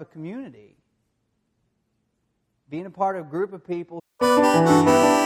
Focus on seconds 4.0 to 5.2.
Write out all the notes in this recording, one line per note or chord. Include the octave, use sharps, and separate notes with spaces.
B3 B4 D5
D4
G4 B4
E3
G2 F#4 A4
B3 E4 G4
D4